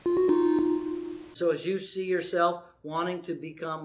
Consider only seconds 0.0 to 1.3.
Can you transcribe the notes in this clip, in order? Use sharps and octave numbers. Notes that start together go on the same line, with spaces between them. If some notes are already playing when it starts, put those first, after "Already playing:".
F4
F#4
D#4 F4